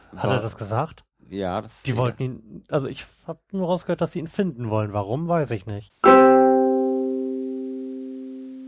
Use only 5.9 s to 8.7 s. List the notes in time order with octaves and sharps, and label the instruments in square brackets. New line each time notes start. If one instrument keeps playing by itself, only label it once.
[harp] C4 G4 E6